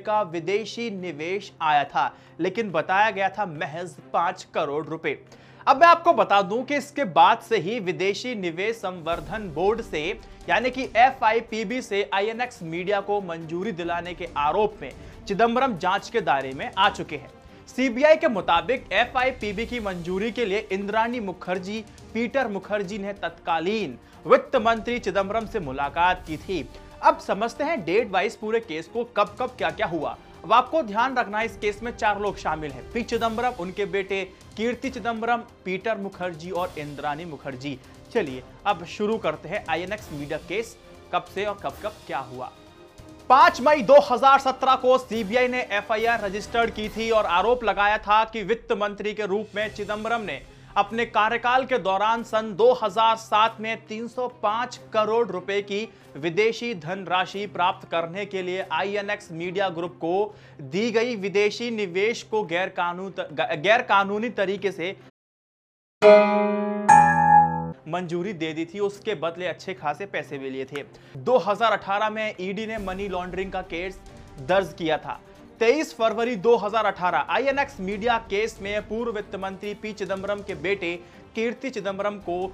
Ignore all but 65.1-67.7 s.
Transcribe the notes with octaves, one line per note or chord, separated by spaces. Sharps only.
G3 G#3 G#4
E2 G#5 A5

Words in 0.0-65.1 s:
का विदेशी निवेश आया था, लेकिन बताया गया था महज 5 करोड़ रुपए। अब मैं आपको बता दूँ कि इसके बाद से ही विदेशी निवेश संवर्धन बोर्ड से, यानी कि एफआईपीबी से आईएनएक्स मीडिया को मंजूरी दिलाने के आरोप में चिदम्बरम जाँच के दायरे में आ चुके हैं। सीबीआई के मुताबिक एफआईपीबी की मंजूरी के लिए इंद्रानी मुखर्जी, पीटर मुखर्जी ने तत्कालीन वित्त मंत्री चिदम्बरम से मुलाकात की थी। अब समझते हैं डेट वाइज पूरे केस को कब कब क्या क्या हुआ। अब आपको ध्यान रखना है, इस केस में चार लोग शामिल हैं। पी चिदम्बरम उनके बेटे कीर्ति चिदम्बरम पीटर मुखर्जी और इंद्रानी मुखर्जी। चलिए, अब शुरू करते हैं आईएनएक्स मीडिया केस। कब से और कब कब क्या हुआ? 5 मई 2017 को सीबीआई ने एफआईआर रजिस्टर्ड की थी और आरोप लगाया था कि वित्त मंत्री के रूप में चिदम्बरम ने अपने कार्यकाल के दौरान सन 2007 में 305 करोड़ रुपए की विदेशी धनराशि प्राप्त करने के लिए आईएनएक्स मीडिया ग्रुप को दी गई विदेशी निवेश को गैर कानून गैर कानूनी तरीके से